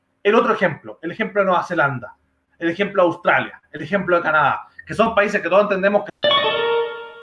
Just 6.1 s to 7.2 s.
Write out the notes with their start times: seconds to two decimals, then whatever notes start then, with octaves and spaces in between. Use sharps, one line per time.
6.24 D5
6.31 C#6
6.38 D#5
6.44 A4
6.51 A#4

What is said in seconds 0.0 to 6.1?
el otro ejemplo, el ejemplo de Nueva Zelanda, el ejemplo de Australia, el ejemplo de Canadá, que son países que todos entendemos que